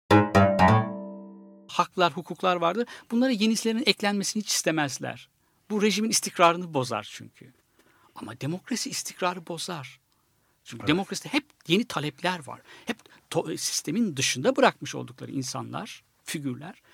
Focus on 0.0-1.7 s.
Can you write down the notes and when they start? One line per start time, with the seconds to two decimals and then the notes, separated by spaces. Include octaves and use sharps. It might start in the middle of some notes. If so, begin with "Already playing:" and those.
0.11 G#2
0.35 G2
0.59 F#2
0.68 A2